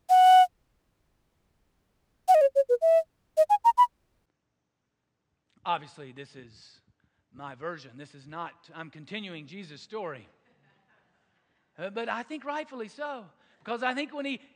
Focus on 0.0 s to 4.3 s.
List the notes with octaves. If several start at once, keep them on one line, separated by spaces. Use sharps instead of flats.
F#5
F#5
D#5
C#5
C#5
B4
E5
D#5
G#5
A#5
B5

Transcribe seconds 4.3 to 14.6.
Obviously, this is my version. This is not, I'm continuing Jesus' story. Uh, but I think rightfully so. Because I think when he